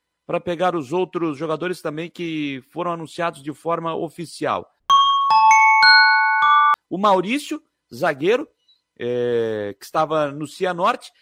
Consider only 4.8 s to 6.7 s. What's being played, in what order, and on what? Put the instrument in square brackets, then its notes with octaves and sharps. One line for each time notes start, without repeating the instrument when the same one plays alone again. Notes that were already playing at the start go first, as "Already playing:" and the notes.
[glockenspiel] C#6
A5
C#7
F#6
D6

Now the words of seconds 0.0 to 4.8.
para pegar os outros jogadores também que foram anunciados de forma oficial.